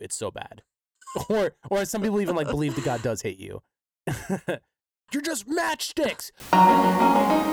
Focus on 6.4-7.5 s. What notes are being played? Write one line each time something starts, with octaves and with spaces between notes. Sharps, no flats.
F#3 A#5
A#3 C#4
F#3
A#3 C#4
G#3
D#4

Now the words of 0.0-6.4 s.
It's so bad. Or or some people even like believe that God does hate you. you're just matchsticks.